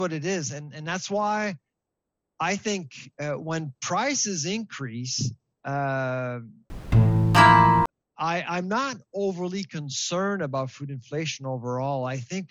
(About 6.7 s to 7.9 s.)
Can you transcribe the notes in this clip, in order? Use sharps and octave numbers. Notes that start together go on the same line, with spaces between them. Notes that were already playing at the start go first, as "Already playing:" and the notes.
A2 E3
F3 A#3 E4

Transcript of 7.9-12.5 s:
I, am not overly concerned about food inflation overall. I think